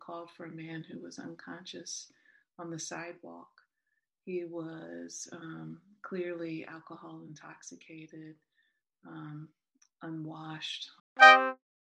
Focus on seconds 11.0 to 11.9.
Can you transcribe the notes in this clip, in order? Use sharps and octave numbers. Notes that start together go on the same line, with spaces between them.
C4 G4 D#5 G5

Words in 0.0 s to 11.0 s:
called for a man who was unconscious on the sidewalk. He was um, clearly alcohol intoxicated. Um, unwashed,